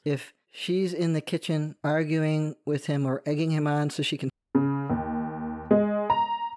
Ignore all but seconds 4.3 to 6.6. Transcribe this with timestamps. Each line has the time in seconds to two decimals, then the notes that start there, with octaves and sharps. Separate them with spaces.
4.55 C#3
4.90 D#2
5.71 G#3
6.10 A#5